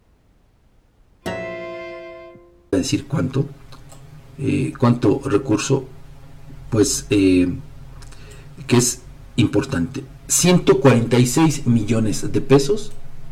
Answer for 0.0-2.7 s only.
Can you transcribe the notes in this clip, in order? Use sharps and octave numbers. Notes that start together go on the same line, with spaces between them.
A#1 F#3 F4 C5 E5 A#5